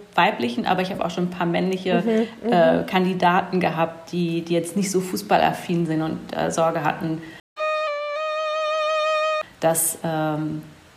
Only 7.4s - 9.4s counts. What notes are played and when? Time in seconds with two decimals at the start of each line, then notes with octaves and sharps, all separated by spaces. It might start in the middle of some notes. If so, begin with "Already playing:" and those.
7.58 D#5
7.87 D5
8.15 D#5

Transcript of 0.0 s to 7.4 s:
weiblichen, aber ich habe auch schon ein paar männliche mhm, mhm, äh, Kandidaten gehabt, die, die jetzt nicht so fußballaffin sind und äh, Sorge hatten,